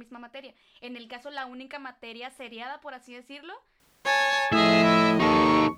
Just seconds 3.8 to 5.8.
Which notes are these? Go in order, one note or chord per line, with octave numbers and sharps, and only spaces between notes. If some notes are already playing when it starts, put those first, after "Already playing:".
C#5 G#5 A5
A2 F3 G#4 D#5 E5
E4
D#2 D#4 A4 C#6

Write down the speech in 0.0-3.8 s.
misma materia. En el caso, la única materia seriada, por así decirlo,